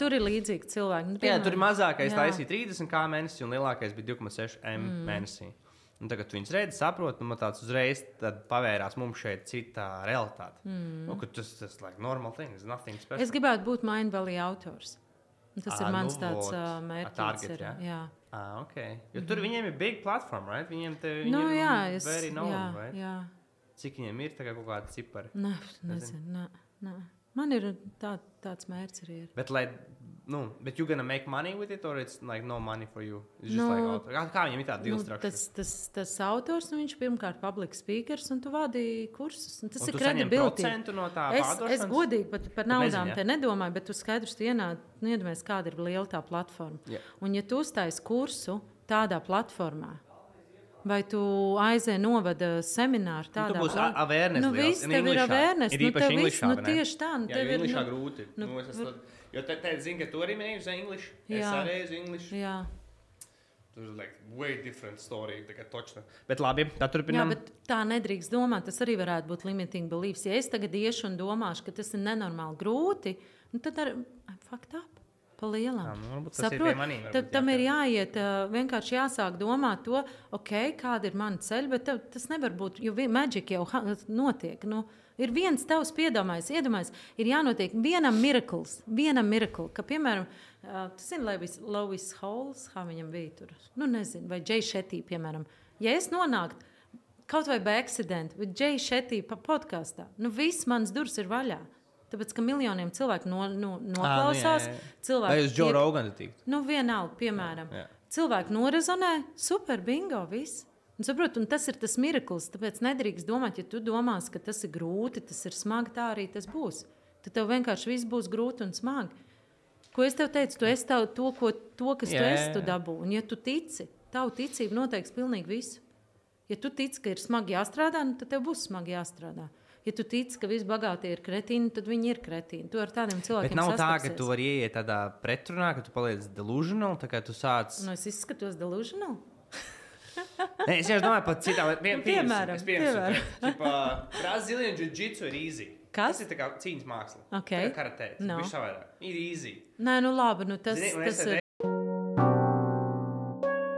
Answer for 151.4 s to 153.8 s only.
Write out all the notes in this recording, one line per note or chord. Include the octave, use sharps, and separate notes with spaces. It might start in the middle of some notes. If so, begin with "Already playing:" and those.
F#3 A#4
B2 C4 D4 F#4 G4
C#5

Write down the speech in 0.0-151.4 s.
tur ir līdzīgi cilvēki. Nu, Jā, tur ir mazākais jā. taisīja 30 kā mēnesī, un lielākais bija 2,6 m mm. mēnesī. Un tagad viņi redz, saprot, un man tāds uzreiz pavērās mums šeit cita realitāte. Mm. Nu, tas tas like normal things, nothing special. Es gribētu būt Mind Valley autors. Tas Ā, ir mans nu tāds uh, mērķis. target, ir, jā? jā. Ah, ok. Jo tur viņiem ir big platform, right? Viņiem te. Nu, ir jā, es, very known, jā, right? jā. Cik viņiem ir tagad kaut kādi cipari? Nē, nezinu. Nē, nē. Man ir tā, tāds mērķis arī. Ir. Bet, lai, nu, bet you gonna make money with it, or it's like no money for you? It's just Nu, like, auto- kā, kā viņam ir tāda Nu, deal structure? tas, tas, tas autors, nu, viņš pirmkārt public speakers, un tu vadīji kursus. Un tas Un ir procentu no tā Es, es godīgi pat par naudām nezini, te nedomāju, bet tu skaidrs tu ienāc, nu, iedomājies, kāda ir liela tā platforma. Jā. Un, ja tu uztaisi kursu tādā platformā, vai tu aizēji novada semināru Nu, tādā tu būsi plat- awareness Nu, liels. viss tev ir awareness. Ir Nu, īpaši tev viss, nu, tieši tā. Nu, Jā, tev ir, nu, grūti. nu, Nu, es esmu, jo te, te zini, ka tu arī mēģini English. Es Jā. arī uz English. Jā. Tur ir like way different story. Tā. Bet labi, Jā, turpinām. bet tā nedrīkst domāt. Tas arī varētu būt limiting beliefs. Ja es tagad iešu un domāšu, ka tas ir nenormāli grūti, nu tad ar fakt lielam. Jā, nu, manīm, varbūt Tad tam jā, ir jāiet, vienkārši jāsāk domāt to, ok, kāda ir mana ceļa, bet tas nevar būt, jo maģika jau notiek. Nu, ir viens tavs piedomājums, iedomājies, ir jānotiek vienam mirklis, vienam mirklim, ka, piemēram, tu zini, Levis, Lovis Halls, kā viņam bija tur, nu nezinu, vai Džei Šetī, piemēram, ja es nonāktu kaut vai by accident, bet Džei Šetī pa podkāstā, nu viss mans durvis ir vaļā. Tāpēc, ka miljoniem cilvēku no, no, noklausās, jā, jā. cilvēki Vai uz tiek- Roganu tikt? Nu, vienalga, piemēram, Jā. cilvēki norezonē, super, bingo, viss. Un, saprot, un tas ir tas mirklis. Tāpēc nedrīkst domāt, ja tu domā, ka tas ir grūti, tas ir smagi, tā arī tas būs. Tad tev vienkārši viss būs grūti un smagi. Ko es tev teicu, tu esi tev to, ko, to kas Jā, tu esi, tu dabū. Un, ja tu tici, tavu ticība noteiks pilnīgi visu. Ja tu tici, ka ir smagi jāstrādā, nu, tad tev būs smagi jāstrādā. Ja tu tici, ka visi bagātie ir kretīni, tad viņi ir kretīni. Tu ar tādiem cilvēkiem Bet nav tā, ka sastapsies. tu vari ieiet tādā pretrunā, ka tu paliec delusional, tā kā tu sāc. Nu, es izskatos delusional. Nē, es vienkārši domāju par citām lietām. Nu, piemēram, piemēram. Brazīlijas jiu-jitsu ir easy. Kas? Tas ir tā kā cīņas māksla. Ok. Tā kā karatē. No. ir savādāk. Ir easy. Nē, nu labi, nu tas, Zini, es tas ir.